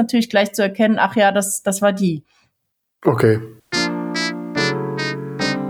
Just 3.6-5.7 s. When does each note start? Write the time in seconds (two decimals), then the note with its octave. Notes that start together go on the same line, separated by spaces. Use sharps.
3.72 F3 A#3 D4 F4
4.15 E4
4.56 C#3 F#3 A3 C#4 D4 E4
4.98 D#4
5.39 D3 G3 C4 D#4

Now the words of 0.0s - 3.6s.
natürlich gleich zu erkennen, ach ja, das, das war die. Okay,